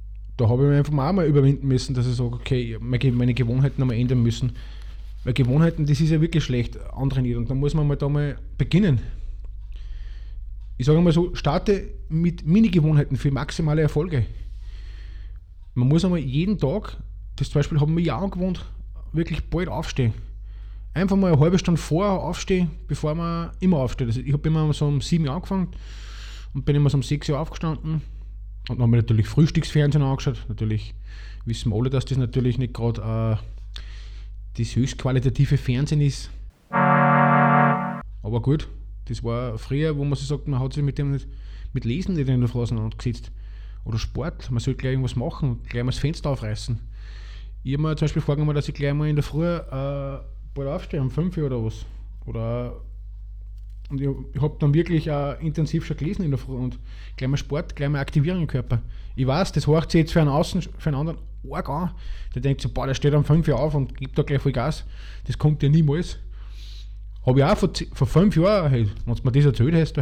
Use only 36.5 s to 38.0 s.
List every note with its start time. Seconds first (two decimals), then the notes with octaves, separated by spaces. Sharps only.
36.72 D3 F#3 A#3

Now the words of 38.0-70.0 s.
Aber gut, das war früher, wo man sich sagt, man hat sich mit dem nicht, mit Lesen nicht in der Früh auseinandergesetzt. Oder Sport, man sollte gleich irgendwas machen, gleich mal das Fenster aufreißen. Ich habe mir zum Beispiel vorgenommen, dass ich gleich mal in der Früh äh, bald aufstehe, um 5 Uhr oder was. Oder und ich, ich habe dann wirklich auch intensiv schon gelesen in der Früh und gleich mal Sport, gleich mal Aktivierung im Körper. Ich weiß, das horcht sich jetzt für einen Außen, für einen anderen arg an. Der denkt so, boah, der steht um 5 Uhr auf und gibt da gleich voll Gas. Das kommt ja niemals. Habe ich auch vor, vor fünf Jahren, hey, wenn du mir das erzählt hast, da